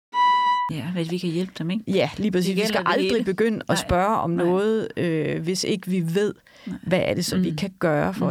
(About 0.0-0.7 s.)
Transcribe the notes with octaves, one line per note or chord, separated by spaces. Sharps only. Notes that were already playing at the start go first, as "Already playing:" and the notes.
B5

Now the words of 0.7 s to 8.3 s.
Ja, hvis vi kan hjælpe dem, ikke? Ja, lige præcis. Vi skal aldrig hele. begynde at spørge om Nej. noget, øh, hvis ikke vi ved, Nej. hvad er det, som mm. vi kan gøre for mm.